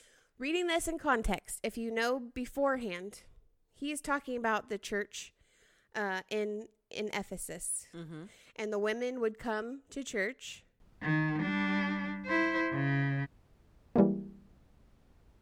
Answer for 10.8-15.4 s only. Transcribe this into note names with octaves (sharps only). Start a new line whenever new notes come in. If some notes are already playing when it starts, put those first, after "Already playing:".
D#3
G3 D4
E4 C5
C#3
E3 G3 G#3 A#3